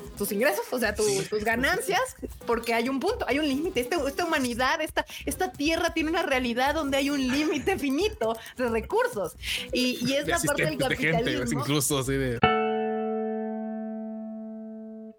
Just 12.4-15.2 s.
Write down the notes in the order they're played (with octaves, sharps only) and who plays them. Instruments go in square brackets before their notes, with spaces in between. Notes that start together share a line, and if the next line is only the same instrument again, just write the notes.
[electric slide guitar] A3 A4 F#5